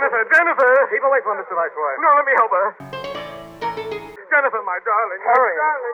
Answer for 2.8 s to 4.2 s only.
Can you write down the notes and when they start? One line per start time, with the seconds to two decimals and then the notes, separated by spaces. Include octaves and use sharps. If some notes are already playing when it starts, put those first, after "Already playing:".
Already playing: F#2 C#3
2.93 C5
3.04 C#5
3.14 A2 E3 D5
3.61 A2 E3 A#4
3.77 A4
3.91 G#4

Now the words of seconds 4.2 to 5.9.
Jennifer, my darling. Harriet, Darling.